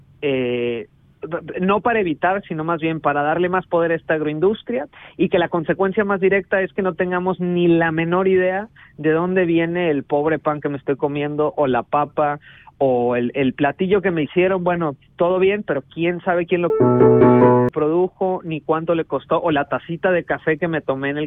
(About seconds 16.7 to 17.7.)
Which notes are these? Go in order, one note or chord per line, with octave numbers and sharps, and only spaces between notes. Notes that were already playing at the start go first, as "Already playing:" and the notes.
Already playing: A4
B2
B2 A4
B2
B2 B4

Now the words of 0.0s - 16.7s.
eh, no para evitar, sino más bien para darle más poder a esta agroindustria y que la consecuencia más directa es que no tengamos ni la menor idea de dónde viene el pobre pan que me estoy comiendo o la papa o el, el, platillo que me hicieron, bueno, todo bien, pero quién sabe quién lo